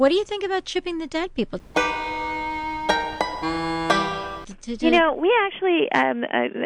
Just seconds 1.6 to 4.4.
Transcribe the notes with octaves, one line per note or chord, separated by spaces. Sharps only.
D#4 G4 B4
A#4 G5 A#5
B5
E3
G3 G4 B5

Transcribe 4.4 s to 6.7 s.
To, to, to- You know, we actually um, uh,